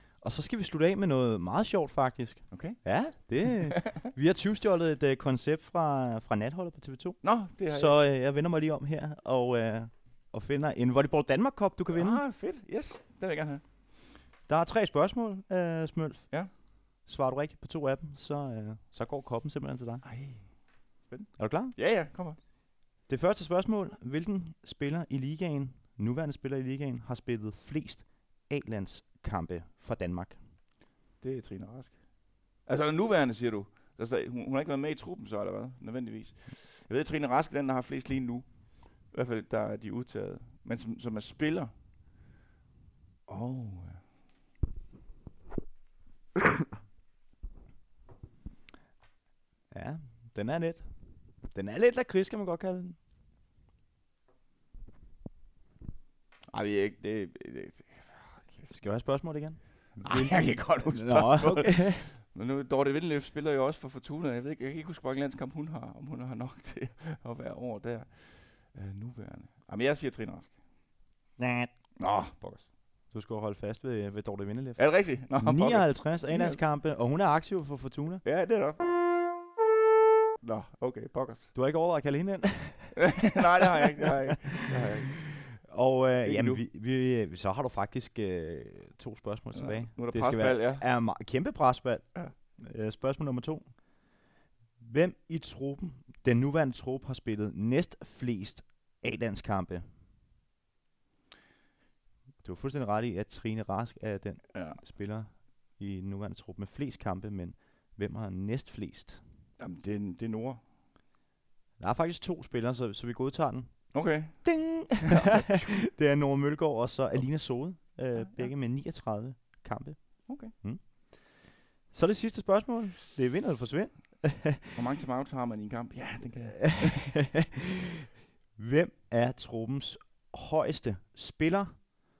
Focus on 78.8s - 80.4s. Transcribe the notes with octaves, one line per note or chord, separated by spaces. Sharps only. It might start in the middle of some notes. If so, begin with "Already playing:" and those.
Already playing: F4
A4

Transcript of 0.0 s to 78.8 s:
og så skal vi slutte af med noget meget sjovt, faktisk. Okay. Ja, det, vi har 20 et uh, koncept fra, fra natholdet på TV2. Nå, det har Så uh, jeg vender mig lige om her og, uh, og finder en Volleyball Danmark Cup, du kan vinde. Ah, fedt. Yes, det vil jeg gerne have. Der er tre spørgsmål, uh, Smølf. Ja. Svarer du rigtigt på to af dem, så, uh, så går koppen simpelthen til dig. Ej, spændende. Er du klar? Ja, ja, kom her. Det første spørgsmål. Hvilken spiller i ligaen nuværende spiller i ligaen, har spillet flest A-landskampe for Danmark. Det er Trine Rask. Altså, den nuværende, siger du? Altså, hun, hun har ikke været med i truppen så, eller hvad? Nødvendigvis. Jeg ved, at Trine Rask er den, der har flest lige nu. I hvert fald, der er de udtaget. Men som, som er spiller. Åh, oh, ja. ja, den er lidt. Den er lidt lakrids, kan man godt kalde den. Ej, vi er ikke... Det, det, skal du have spørgsmål igen? Nej, jeg kan godt huske spørgsmål. okay. Men nu, Dorte Vindeløf spiller jo også for Fortuna. Jeg ved ikke, jeg kan ikke huske, hvor mange landskamp hun har, om hun har nok til at være over der. Uh, nuværende. Jamen, jeg siger Trine Rask. Nej. Nå, bokkers. Du skal holde fast ved, ved Dorte Vindeløf. Er det rigtigt? Nå, 59 A-landskampe, og hun er aktiv for Fortuna. Ja, det er det.